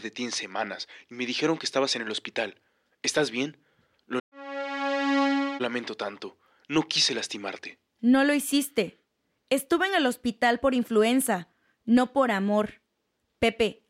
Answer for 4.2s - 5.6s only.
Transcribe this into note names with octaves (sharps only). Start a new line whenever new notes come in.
C#4